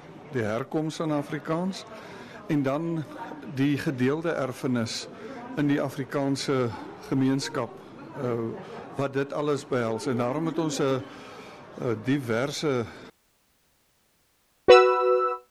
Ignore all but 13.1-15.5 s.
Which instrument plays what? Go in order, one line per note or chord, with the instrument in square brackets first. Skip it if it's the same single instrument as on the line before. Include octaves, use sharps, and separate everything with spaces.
[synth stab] F#4 B4 E6